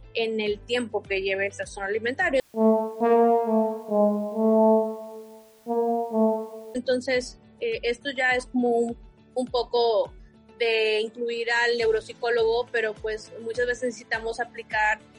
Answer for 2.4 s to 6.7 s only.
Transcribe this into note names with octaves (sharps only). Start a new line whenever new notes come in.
A3
A#3
A3
G#3
A3
A#3
A3